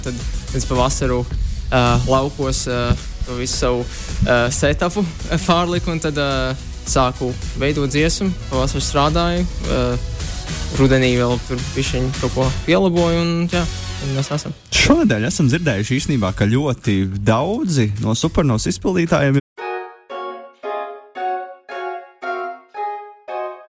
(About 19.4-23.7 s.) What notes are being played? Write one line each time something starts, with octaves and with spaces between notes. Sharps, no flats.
F#4 A#4 D#5 G#5
A#3 C#4 F#4 C#5
C#4 F4 G#4 D#5
C#4 F#4 C#5 F#5
F#4 C#5 F5 G#5
C4 F#4 A#4 F5
G#4 D#5 G#5
F#4 C5 D#5 G#5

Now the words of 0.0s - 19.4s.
Un tad es pavasaru uh, laukos uh, to visu savu uh, setupu pārliku un tad uh, sāku veidot dziesmu, pavasarī strādāju. Uh, Rudenī vēl tur pišķiņu kaut ko pielaboju un jā, un mēs esam. Šonadēļ esam dzirdējuši īstenībā, ka ļoti daudzi no supernovas izpildītājiem